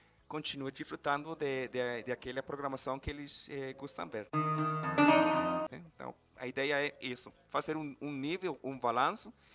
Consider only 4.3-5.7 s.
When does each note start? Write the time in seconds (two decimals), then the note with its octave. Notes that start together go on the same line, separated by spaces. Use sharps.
4.33 D#3
4.58 D#3
4.83 F2
4.98 D4
5.08 F2 D#4
5.33 F2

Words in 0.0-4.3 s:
continue desfrutando de, de, de aquela programação que eles eh, gostam de ver.